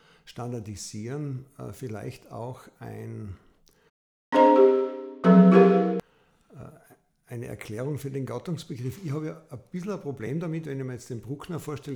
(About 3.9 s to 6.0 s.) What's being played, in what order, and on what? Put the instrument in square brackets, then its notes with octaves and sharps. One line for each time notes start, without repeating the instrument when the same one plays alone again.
[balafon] C4 D4 G#4 C5 D#5 A#5
G4
F3 F#3 C4 G#4 A4 B4
E4 G4 G#4 A#4 B4 F5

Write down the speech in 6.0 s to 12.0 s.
äh, eine Erklärung für den Gattungsbegriff. Ich habe ja ein bisschen ein Problem damit, wenn ich mir jetzt den Bruckner vorstelle,